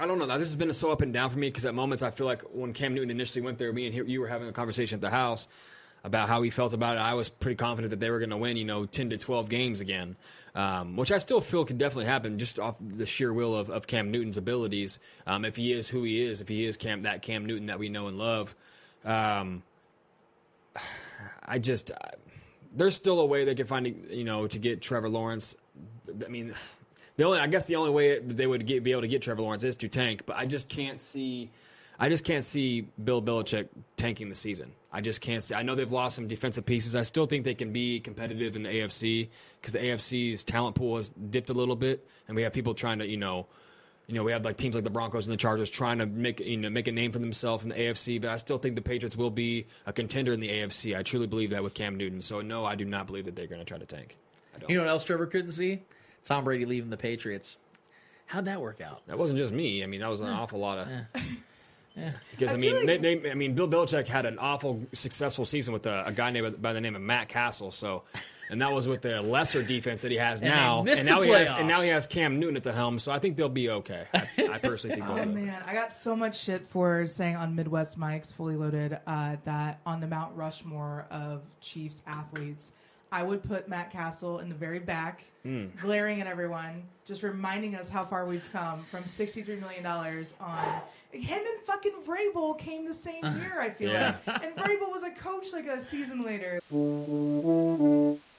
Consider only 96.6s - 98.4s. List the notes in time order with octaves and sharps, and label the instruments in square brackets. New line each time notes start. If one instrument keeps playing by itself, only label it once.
[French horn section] D3 D4
D3 D4
E3 E4
D3 D4